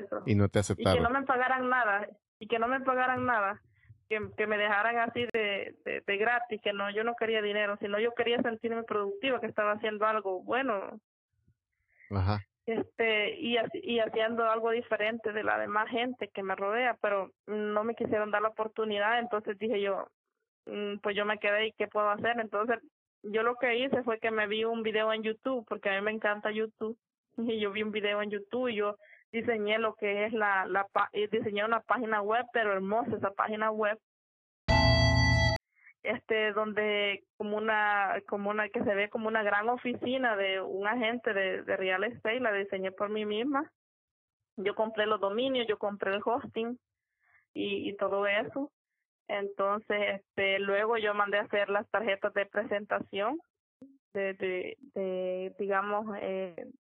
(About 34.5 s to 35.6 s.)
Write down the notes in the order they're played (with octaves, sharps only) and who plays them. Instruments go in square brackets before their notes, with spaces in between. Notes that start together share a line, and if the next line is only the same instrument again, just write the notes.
[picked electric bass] B1 E2 A#2 [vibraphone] C4 G#5 A5 [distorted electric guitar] E5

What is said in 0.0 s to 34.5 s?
y, no te aceptaron. Y que no me pagaran nada, y que no me pagaran nada, que, que me dejaran así de, de, gratis, que no, yo no quería dinero, sino yo quería sentirme productiva, que estaba haciendo algo bueno. Ajá. Este, y, y haciendo algo diferente de la demás gente que me rodea, pero no me quisieron dar la oportunidad, entonces dije yo, mm, pues yo me quedé y qué puedo hacer, entonces yo lo que hice fue que me vi un video en YouTube, porque a mí me encanta YouTube, y yo vi un video en YouTube y yo diseñé lo que es la, la diseñé una página web, pero hermosa esa página web,